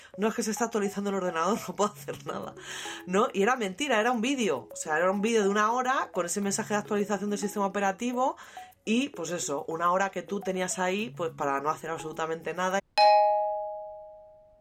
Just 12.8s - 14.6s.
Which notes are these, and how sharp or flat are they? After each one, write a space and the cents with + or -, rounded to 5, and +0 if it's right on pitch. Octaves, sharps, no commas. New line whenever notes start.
D#5 +5 G#5 +0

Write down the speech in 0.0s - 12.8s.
No es que se está actualizando el ordenador, no puedo hacer nada. ¿No? Y era mentira, era un vídeo. O sea, era un vídeo de una hora con ese mensaje de actualización del sistema operativo y pues eso, una hora que tú tenías ahí pues para no hacer absolutamente nada